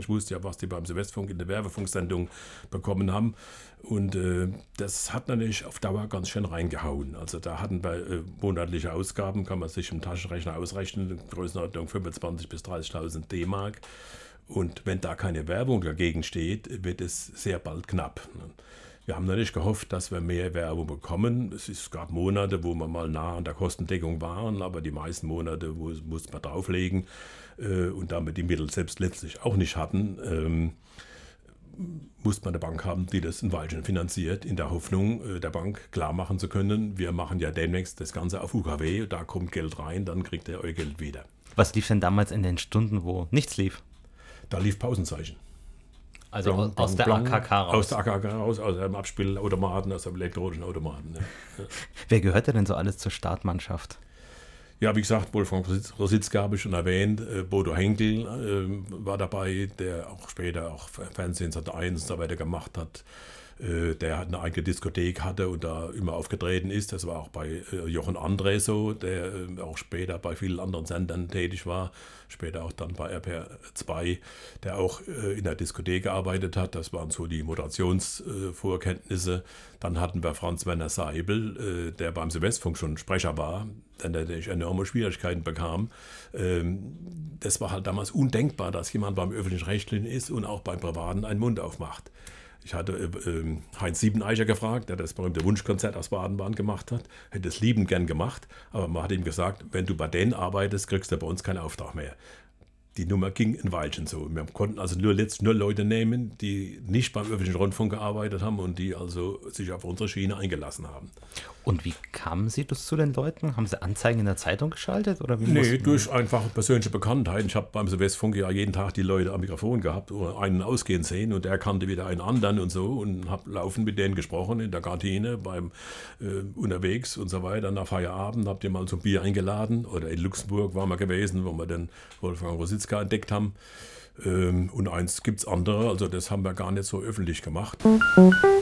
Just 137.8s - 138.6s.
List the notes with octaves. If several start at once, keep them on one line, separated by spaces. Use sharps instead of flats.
A3
F6
F#3
F#6
G4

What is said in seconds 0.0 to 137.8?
Ich wusste ja, was die beim Silvesterfunk in der Werbefunksendung bekommen haben. Und äh, das hat natürlich auf Dauer ganz schön reingehauen. Also da hatten wir äh, monatliche Ausgaben, kann man sich im Taschenrechner ausrechnen, Größenordnung 25.000 bis 30.000 D-Mark. Und wenn da keine Werbung dagegen steht, wird es sehr bald knapp. Wir haben natürlich gehofft, dass wir mehr Werbung bekommen. Es, gab Monate, wo wir mal nah an der Kostendeckung waren, aber die meisten Monate wo, musste man drauflegen äh, und damit die Mittel selbst letztlich auch nicht hatten. Ähm, musste man eine Bank haben, die das ein Weilchen finanziert, in der Hoffnung, äh, der Bank klar machen zu können, wir machen ja demnächst das Ganze auf UKW, da kommt Geld rein, dann kriegt ihr euer Geld wieder. Was lief denn damals in den Stunden, wo nichts lief? Da lief Pausenzeichen. Also Blanc, aus, der Blanc, AKK raus? Aus der AKK raus, aus einem Abspielautomaten, aus einem elektronischen Automaten. Ja. Wer gehörte denn so alles zur Startmannschaft? Ja, wie gesagt, Wolfgang Rositzke habe ich schon erwähnt. Äh, Bodo Henkel äh, war dabei, der auch später auch Fernsehen Sat 1 und so weiter gemacht hat. Äh, der eine eigene Diskothek hatte und da immer aufgetreten ist. Das war auch bei äh, Jochen André so, der äh, auch später bei vielen anderen Sendern tätig war, später auch dann bei RPR 2, der auch in der Diskothek gearbeitet hat. Das waren so die Moderationsvorkenntnisse. Dann hatten wir Franz Werner Seibel, der beim Silvesterfunk schon Sprecher war, dann natürlich enorme Schwierigkeiten bekam. Ähm, das war halt damals undenkbar, dass jemand beim öffentlichen Rechtlichen ist und auch beim Privaten einen Mund aufmacht. Ich hatte äh, äh, Heinz Siebeneicher gefragt, der das berühmte Wunschkonzert aus Baden-Baden gemacht hat. Hätte es liebend gern gemacht, aber man hat ihm gesagt, wenn du bei denen arbeitest, kriegst du bei uns keinen Auftrag mehr die Nummer ging ein Weilchen so. Wir konnten also nur, letztlich nur Leute nehmen, die nicht beim öffentlichen Rundfunk gearbeitet haben und die also sich auf unsere Schiene eingelassen haben. Und wie kamen Sie das zu den Leuten? Haben Sie Anzeigen in der Zeitung geschaltet? Oder wie nee, durch einfach persönliche Bekanntheit. Ich habe beim Silvesterfunk ja jeden Tag die Leute am Mikrofon gehabt oder einen ausgehen sehen und der kannte wieder einen anderen und so und habe laufend mit denen gesprochen in der Kantine, beim äh, unterwegs und so weiter. Nach Feierabend habt ihr mal zum Bier eingeladen oder in Luxemburg waren wir gewesen, wo wir dann Wolfgang Rositz Franziska entdeckt haben. Ähm, und eins gibt es andere, also das haben wir gar nicht so öffentlich gemacht.